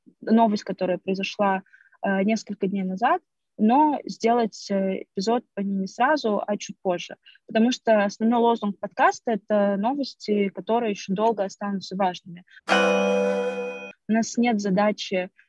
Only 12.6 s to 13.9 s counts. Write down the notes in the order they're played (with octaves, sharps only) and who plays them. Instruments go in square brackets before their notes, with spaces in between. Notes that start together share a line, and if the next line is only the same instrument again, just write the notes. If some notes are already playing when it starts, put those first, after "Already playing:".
[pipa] E3 C4 F#5 [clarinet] G3 [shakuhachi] B4 [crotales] F6 D#7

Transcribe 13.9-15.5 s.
У нас нет задачи